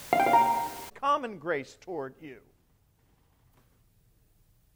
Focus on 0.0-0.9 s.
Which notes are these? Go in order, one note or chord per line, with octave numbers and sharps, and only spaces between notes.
F5
G5
F5
A#5